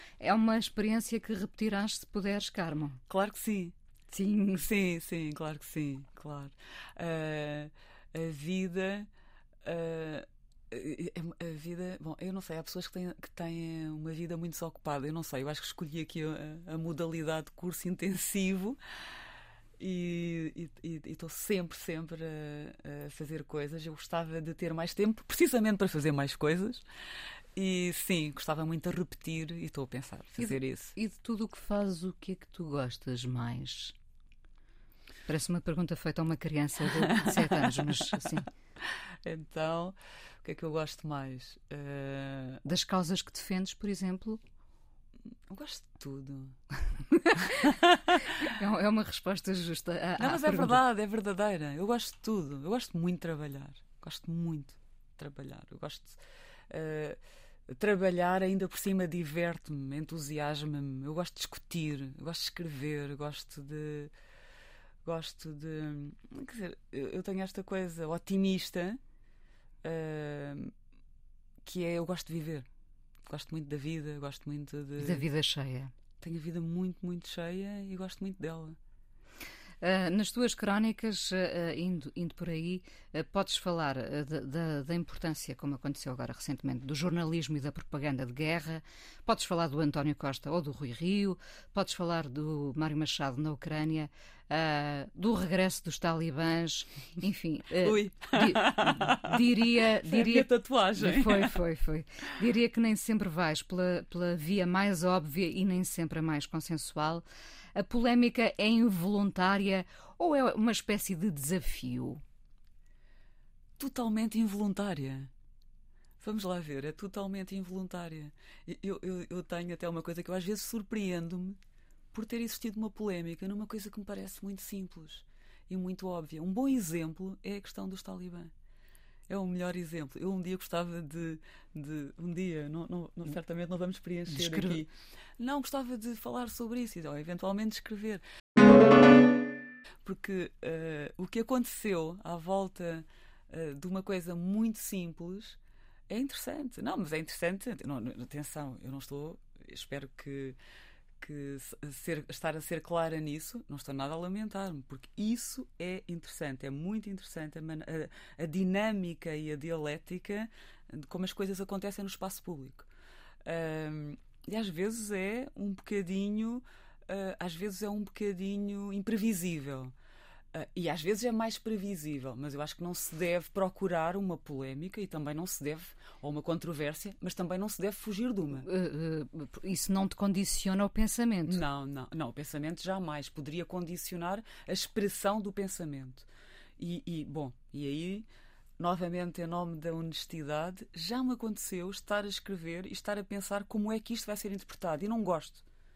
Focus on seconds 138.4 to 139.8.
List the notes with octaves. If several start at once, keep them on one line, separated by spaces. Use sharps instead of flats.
C#3 G#3 B3
A3 C#4
A3 C#4
B3 D4
B3 D4